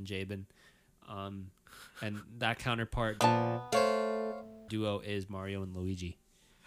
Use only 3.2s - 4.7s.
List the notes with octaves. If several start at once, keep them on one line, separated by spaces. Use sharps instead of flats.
A#2 F3 B3 A5
A3 C5 C#5 F5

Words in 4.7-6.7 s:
duo is Mario and Luigi.